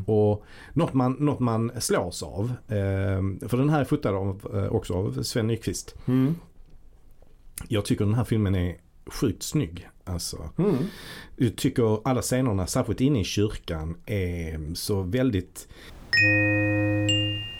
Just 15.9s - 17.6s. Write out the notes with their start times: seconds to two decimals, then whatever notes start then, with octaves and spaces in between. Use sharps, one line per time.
16.13 G#2 A#6 D#7
17.09 F7